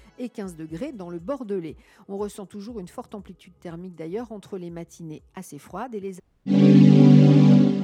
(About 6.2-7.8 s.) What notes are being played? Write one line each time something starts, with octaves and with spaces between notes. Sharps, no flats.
D3 G3 B3 C#4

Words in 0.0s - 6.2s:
et 15 degrés dans le Bordelais. On ressent toujours une forte amplitude thermique d'ailleurs entre les matinées assez froides et les